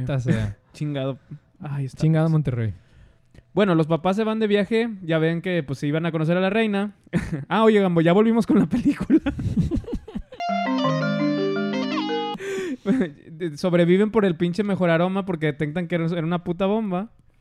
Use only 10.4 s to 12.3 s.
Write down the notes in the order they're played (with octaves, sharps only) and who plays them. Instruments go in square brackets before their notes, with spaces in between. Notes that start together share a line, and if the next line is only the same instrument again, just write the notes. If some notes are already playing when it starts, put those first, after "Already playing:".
Already playing: [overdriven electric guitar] F5
[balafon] G3
[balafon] C4 [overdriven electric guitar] C5
[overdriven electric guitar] D5
[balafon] D#3
[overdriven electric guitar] D#5
[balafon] G#3 [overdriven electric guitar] D5
[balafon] D4
G4
G#3
[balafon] C4 [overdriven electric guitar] C5
[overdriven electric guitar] D5
[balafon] D#4 [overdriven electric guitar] D#5
[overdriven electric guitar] G#4
[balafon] A#4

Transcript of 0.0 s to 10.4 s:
Maldita sea. Chingado. Ay. Chingado Monterrey. Bueno, los papás se van de viaje. Ya ven que pues se iban a conocer a la reina. ah, oye, Gambo, ya volvimos con la película.